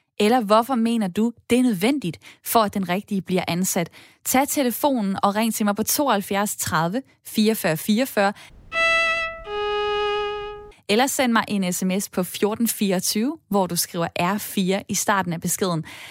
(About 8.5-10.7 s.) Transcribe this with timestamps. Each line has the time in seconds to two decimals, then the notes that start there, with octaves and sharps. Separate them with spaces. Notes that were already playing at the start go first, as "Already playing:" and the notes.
8.74 E5
9.48 G#4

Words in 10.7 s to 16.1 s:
eller send mig en sms på 1424, hvor du skriver R4 i starten af beskeden.